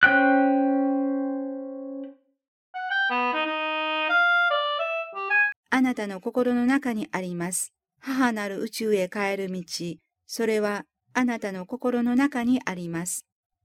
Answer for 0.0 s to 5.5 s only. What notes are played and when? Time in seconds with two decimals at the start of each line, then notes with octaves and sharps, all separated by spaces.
0.03 C#4 C5 G5 F#6
2.75 F#5
2.91 G5
3.10 B3
3.33 D#4
3.46 D#4
4.10 F5
4.50 D5
4.79 E5
5.15 G4
5.30 G#5